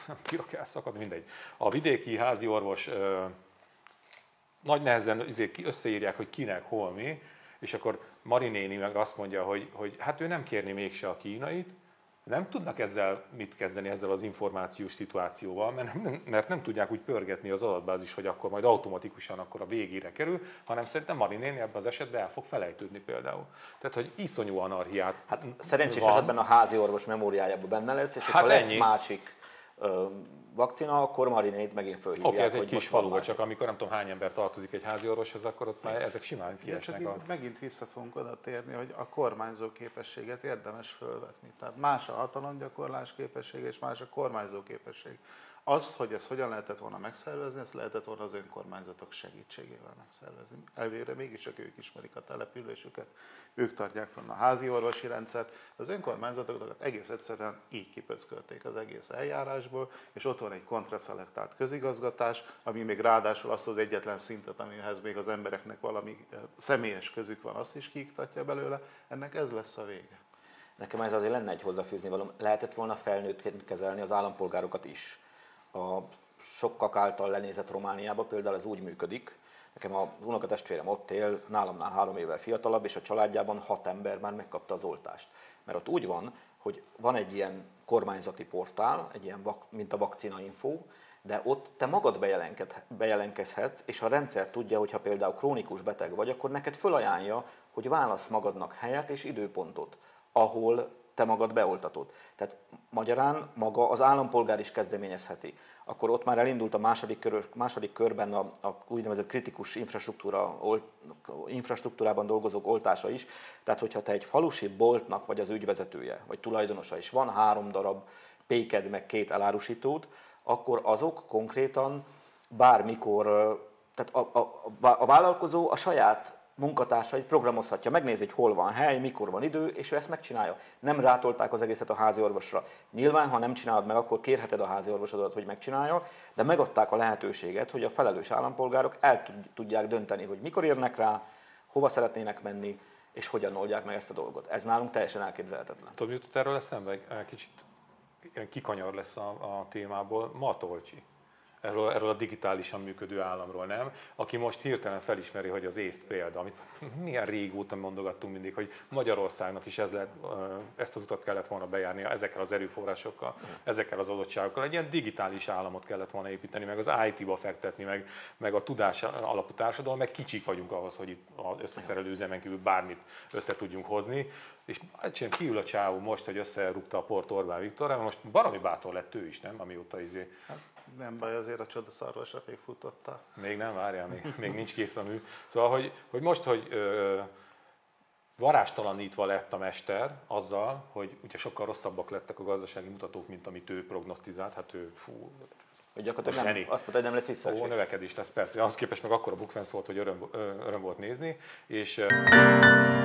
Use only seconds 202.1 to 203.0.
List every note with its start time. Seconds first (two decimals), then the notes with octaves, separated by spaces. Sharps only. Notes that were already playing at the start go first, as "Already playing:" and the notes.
Already playing: C3 G3 A#3 G6 A#6
202.27 A#6
202.32 C3 G3 A#3 F#6 A6
202.63 F#6 A6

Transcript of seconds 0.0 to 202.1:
kirok elszakad, mindegy, a vidéki házi orvos ö, nagy nehezen összeírják, hogy kinek, hol mi, és akkor Marinéni meg azt mondja, hogy, hogy hát ő nem kérni mégse a kínait, nem tudnak ezzel mit kezdeni ezzel az információs szituációval, mert nem, mert nem tudják úgy pörgetni az adatbázis, hogy akkor majd automatikusan akkor a végére kerül, hanem szerintem Marinéni ebben az esetben el fog felejtődni például. Tehát, hogy iszonyú anarhiát Hát szerencsés van. esetben a házi orvos memóriájában benne lesz, és hát akkor ennyi. lesz másik vakcina, akkor Marinét megint fölhívják. Oké, okay, ez egy kis falu, csak amikor nem tudom hány ember tartozik egy házi orvoshoz, akkor ott már ezek simán kiesnek. Csak a... megint vissza fogunk oda térni, hogy a kormányzó képességet érdemes fölvetni. Tehát más a hatalomgyakorlás képessége, és más a kormányzó képesség. Azt, hogy ezt hogyan lehetett volna megszervezni, ezt lehetett volna az önkormányzatok segítségével megszervezni. Elvére mégis csak ők ismerik a településüket, ők tartják fenn a házi orvosi rendszert. Az önkormányzatokat egész egyszerűen így kipöckölték az egész eljárásból, és ott van egy kontraszelektált közigazgatás, ami még ráadásul azt az egyetlen szintet, amihez még az embereknek valami eh, személyes közük van, azt is kiiktatja belőle. Ennek ez lesz a vége. Nekem ez azért lenne egy hozzáfűzni való. Lehetett volna felnőttként kezelni az állampolgárokat is a sokkak által lenézett Romániában például ez úgy működik, Nekem a unokatestvérem ott él, nálamnál három évvel fiatalabb, és a családjában hat ember már megkapta az oltást. Mert ott úgy van, hogy van egy ilyen kormányzati portál, egy ilyen, mint a vakcina info, de ott te magad bejelentkezhetsz, és a rendszer tudja, hogy ha például krónikus beteg vagy, akkor neked fölajánlja, hogy válasz magadnak helyet és időpontot, ahol te magad beoltatod. Tehát magyarán maga az állampolgár is kezdeményezheti. Akkor ott már elindult a második, kör, második körben a, a úgynevezett kritikus infrastruktúra, olt, infrastruktúrában dolgozók oltása is. Tehát, hogyha te egy falusi boltnak vagy az ügyvezetője, vagy tulajdonosa is van három darab péked meg két elárusítót, akkor azok konkrétan bármikor, tehát a, a, a vállalkozó a saját munkatársait programozhatja, megnézi, hogy hol van hely, mikor van idő, és ő ezt megcsinálja. Nem rátolták az egészet a házi orvosra. Nyilván, ha nem csinálod meg, akkor kérheted a házi orvosodat, hogy megcsinálja, de megadták a lehetőséget, hogy a felelős állampolgárok el tudják dönteni, hogy mikor érnek rá, hova szeretnének menni, és hogyan oldják meg ezt a dolgot. Ez nálunk teljesen elképzelhetetlen. Tudom, jutott erről eszembe, kicsit kikanyar lesz a, a témából, Matolcsi erről, erről a digitálisan működő államról nem, aki most hirtelen felismeri, hogy az észt példa, amit milyen régóta mondogattunk mindig, hogy Magyarországnak is ez lehet, ezt az utat kellett volna bejárnia ezekkel az erőforrásokkal, ezekkel az adottságokkal. Egy ilyen digitális államot kellett volna építeni, meg az IT-ba fektetni, meg, meg a tudás alapú társadalom, meg kicsik vagyunk ahhoz, hogy itt az összeszerelő üzemen kívül bármit össze tudjunk hozni. És egyszerűen kiül a csávó most, hogy összerúgta a port Orbán Viktorra, most baromi bátor lett ő is, nem? Amióta izé. Nem baj, azért a csodaszarvasra még futotta. Még nem, várjál, még, még nincs kész a mű. Szóval, hogy, hogy most, hogy ö, varástalanítva lett a mester azzal, hogy ugye sokkal rosszabbak lettek a gazdasági mutatók, mint amit ő prognosztizált, hát ő fú, hogy gyakorlatilag nem, azt mondta, hogy nem lesz visszaesés. Ó, növekedés lesz, persze. Az képest meg akkor a bukfen szólt, hogy öröm, öröm volt nézni, és